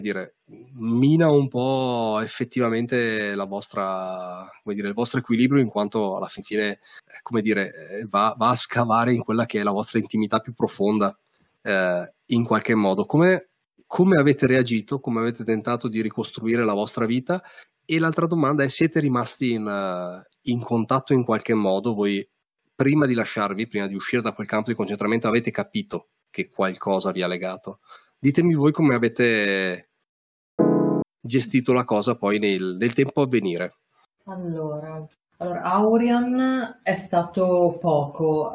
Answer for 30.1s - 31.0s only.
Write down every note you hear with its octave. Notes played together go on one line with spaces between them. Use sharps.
D3 F3 G#3 B3 E4